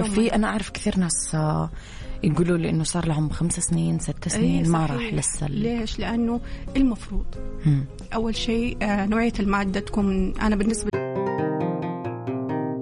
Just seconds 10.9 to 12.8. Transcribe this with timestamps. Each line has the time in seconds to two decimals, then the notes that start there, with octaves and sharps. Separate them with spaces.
10.93 C3 C5
11.15 G3
11.26 A#4
11.38 D#3
11.60 F3
11.82 F3
12.04 A#2
12.27 C3
12.49 D#3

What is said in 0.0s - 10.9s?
في أنا أعرف كثير ناس آه، يقولوا لي إنه صار لهم خمس سنين ست سنين ما راح لسه ليش؟ لأنه المفروض. مم. أول شيء آه نوعية المادة تكون أنا بالنسبة